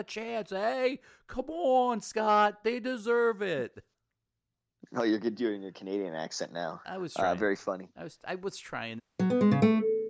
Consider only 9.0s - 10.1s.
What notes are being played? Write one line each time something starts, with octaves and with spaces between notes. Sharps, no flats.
F#3
B3
G#3
C#3
A3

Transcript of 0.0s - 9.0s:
chance, hey! Come on, Scott, they deserve it." Oh, you're good doing your Canadian accent now. I was Uh, trying. very funny. I was I was trying.